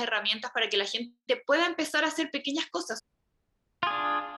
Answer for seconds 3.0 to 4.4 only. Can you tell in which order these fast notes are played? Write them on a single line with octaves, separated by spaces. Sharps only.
F4 G#4 D4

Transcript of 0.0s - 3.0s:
herramientas para que la gente pueda empezar a hacer pequeñas cosas.